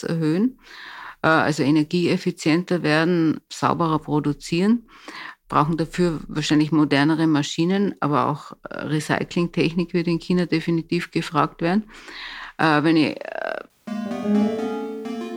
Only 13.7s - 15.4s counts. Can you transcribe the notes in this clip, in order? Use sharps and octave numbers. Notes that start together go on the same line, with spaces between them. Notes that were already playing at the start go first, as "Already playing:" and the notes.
G#3 A#3
G3
A3 B3
G#3
A#3 C4
A3
B3 C#4
A#3 C4
F4